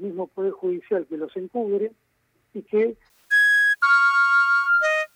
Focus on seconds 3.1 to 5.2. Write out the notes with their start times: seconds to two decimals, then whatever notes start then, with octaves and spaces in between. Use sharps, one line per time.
3.31 G#6
3.82 C#6 F6
4.82 D#5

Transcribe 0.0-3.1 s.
mismo poder judicial que los encubre y que